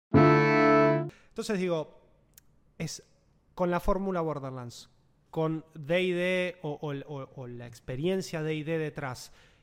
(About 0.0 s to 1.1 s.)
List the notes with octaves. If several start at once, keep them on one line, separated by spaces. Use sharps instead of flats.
D3 A3 E4 F4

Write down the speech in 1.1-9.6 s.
Entonces digo, es con la fórmula Borderlands, con DD o, o, la experiencia DD detrás,